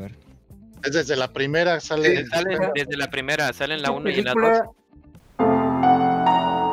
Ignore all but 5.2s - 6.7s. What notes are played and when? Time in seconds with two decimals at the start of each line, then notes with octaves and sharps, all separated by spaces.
5.39 F2 C3 F3 A3 F5
5.83 F#5
6.26 A#5